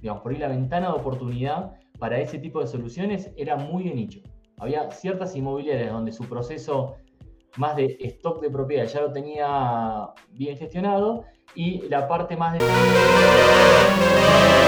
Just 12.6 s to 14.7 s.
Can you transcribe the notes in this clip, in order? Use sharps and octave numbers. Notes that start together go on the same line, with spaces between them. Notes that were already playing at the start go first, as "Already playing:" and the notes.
Already playing: B2 A#4
F#3
B4
B2
C5
E2
E2 D5
B2 D#5
E2
C#5
F#3 D5
G3 C#5
F2 C5
C#3 D#5
D5
E3
E5
D#5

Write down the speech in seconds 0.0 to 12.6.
Digamos, por ahí la ventana de oportunidad para ese tipo de soluciones era muy de nicho. Había ciertas inmobiliarias donde su proceso más de stock de propiedad ya lo tenía bien gestionado y la parte más de